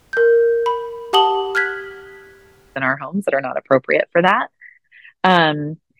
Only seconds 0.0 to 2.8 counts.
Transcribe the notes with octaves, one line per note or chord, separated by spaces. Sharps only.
A#4 G6
B5
G4 F#5 A5 D#6 F#7 G7
F6 F#6 G#6 B6